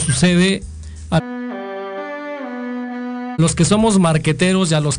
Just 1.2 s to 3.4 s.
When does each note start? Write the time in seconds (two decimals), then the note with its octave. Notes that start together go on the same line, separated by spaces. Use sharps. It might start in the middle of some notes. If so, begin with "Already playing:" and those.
Already playing: B3
1.51 G3
1.98 D4
2.44 B3
2.91 B3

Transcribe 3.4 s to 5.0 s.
los que somos marqueteros y a los